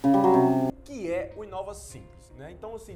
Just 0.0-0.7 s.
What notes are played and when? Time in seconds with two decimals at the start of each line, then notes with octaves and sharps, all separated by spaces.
0.04 C#3
0.14 G3
0.24 F#3
0.34 C3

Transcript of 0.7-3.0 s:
que é o Inova Simples. Né? Então, assim,